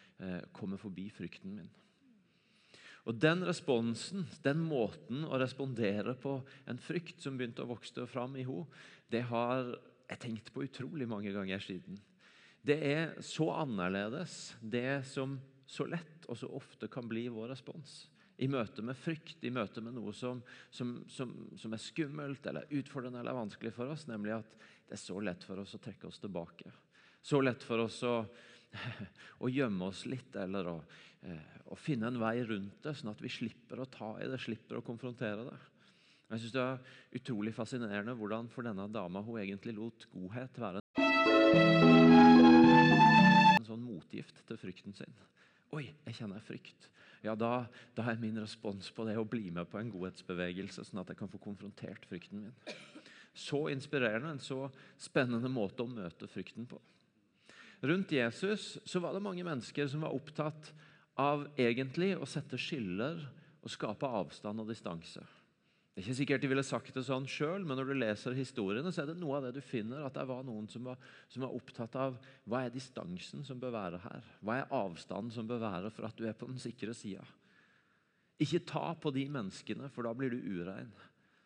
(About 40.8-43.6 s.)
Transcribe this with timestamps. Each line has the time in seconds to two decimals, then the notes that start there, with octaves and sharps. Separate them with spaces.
40.98 C#4 E5
41.26 E4 A4 C#5
41.53 E3 E5
41.82 B3 E4 G#4
42.09 B3 G#5
42.36 E4 B4
42.64 D#3 A5
42.91 A3 D#4
43.18 F#3